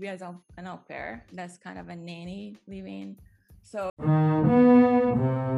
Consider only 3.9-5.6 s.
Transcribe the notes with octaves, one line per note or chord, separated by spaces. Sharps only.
D#3
B3
C3